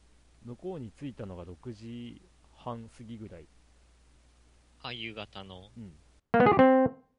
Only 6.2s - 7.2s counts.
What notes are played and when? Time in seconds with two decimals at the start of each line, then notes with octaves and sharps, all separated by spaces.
6.34 A#3
6.40 B3
6.46 G#4
6.53 G4
6.59 C4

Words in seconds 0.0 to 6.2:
向こうに着いたのが6時 半過ぎぐらい。ー、あ、夕方の。うん。